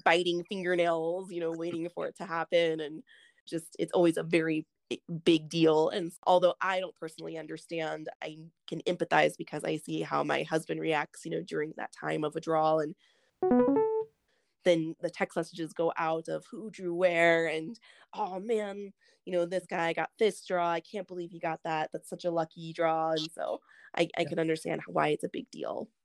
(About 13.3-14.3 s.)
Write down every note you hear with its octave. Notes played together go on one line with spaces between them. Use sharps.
F#4
B3
B4
C#4
A4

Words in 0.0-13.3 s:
biting fingernails, you know, waiting for it to happen, and just it's always a very big deal. And although I don't personally understand, I can empathize because I see how my husband reacts, you know, during that time of a draw and